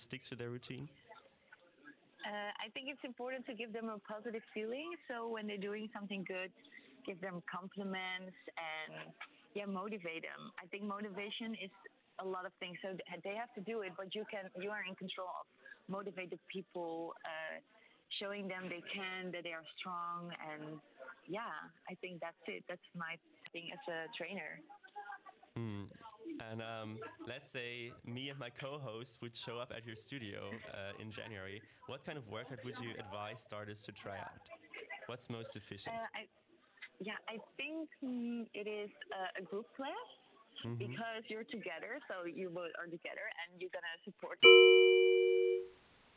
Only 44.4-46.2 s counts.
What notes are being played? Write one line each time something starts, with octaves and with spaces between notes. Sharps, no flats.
F#4 A#4 D7 F#7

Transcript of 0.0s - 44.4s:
stick to their routine? Uh, I think it's important to give them a positive feeling. So when they're doing something good, give them compliments and yeah, motivate them. I think motivation is a lot of things. So they have to do it, but you can you are in control of motivated people, uh, showing them they can, that they are strong, and yeah, I think that's it. That's my thing as a trainer. Hmm. And um, let's say me and my co-host would show up at your studio uh, in January. What kind of workout would you advise starters to try out? What's most efficient? Uh, I, yeah, I think mm, it is uh, a group class Mhm. because you're together, so you both are together, and you're gonna support